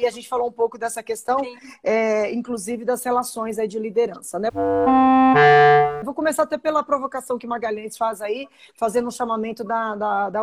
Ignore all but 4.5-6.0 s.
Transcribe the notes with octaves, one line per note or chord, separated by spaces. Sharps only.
G2
C4
D3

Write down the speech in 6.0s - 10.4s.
Vou começar até pela provocação que Magalhães faz aí, fazendo um chamamento da, da, da